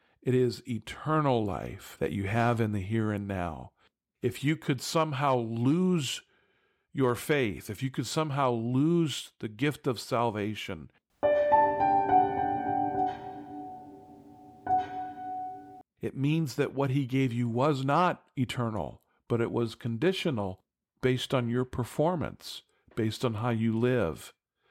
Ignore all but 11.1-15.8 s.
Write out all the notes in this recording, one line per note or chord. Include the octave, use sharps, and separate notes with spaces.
D5
A5
G5
F#5
G5
G5
F#5
F#5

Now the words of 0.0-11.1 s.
It is eternal life that you have in the here and now. If you could somehow lose your faith, if you could somehow lose the gift of salvation,